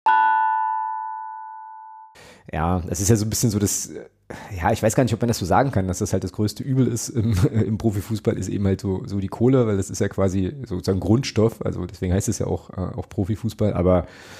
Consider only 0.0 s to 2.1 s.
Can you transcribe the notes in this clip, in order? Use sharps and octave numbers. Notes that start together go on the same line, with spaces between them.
A5 B5 F#6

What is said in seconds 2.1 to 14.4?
ja, das ist ja so ein bisschen so das, ja, ich weiß gar nicht, ob man das so sagen kann, dass das halt das größte Übel ist im, im Profifußball, ist eben halt so, so die Kohle, weil das ist ja quasi sozusagen Grundstoff, also deswegen heißt es ja auch, äh, auch Profifußball, aber